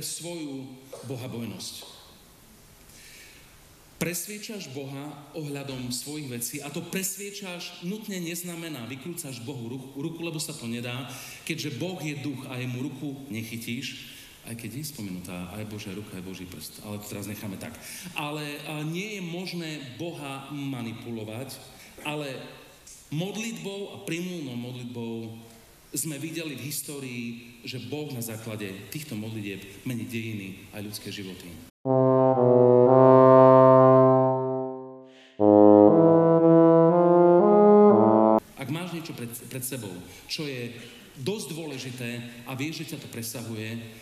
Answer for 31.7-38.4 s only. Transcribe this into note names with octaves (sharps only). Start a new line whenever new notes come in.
C3
B2
C3
G#2
E3
E3
F3
G#3
A2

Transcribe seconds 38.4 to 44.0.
Ak máš niečo pred, pred sebou, čo je dosť dôležité a vieš, že ťa to presahuje,